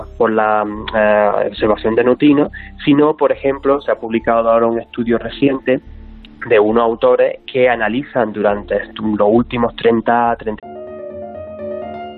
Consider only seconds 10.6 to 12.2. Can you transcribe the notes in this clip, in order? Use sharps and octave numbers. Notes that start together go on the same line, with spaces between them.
D2 F5
D#5
D2 D#5
D5
F1 D5
F5
F1 D#5
D#5
D2 D5
D#5
D2 F5
F5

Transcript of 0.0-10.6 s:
por la eh, observación de neutrinos, sino, por ejemplo, se ha publicado ahora un estudio reciente de unos autores que analizan durante los últimos 30,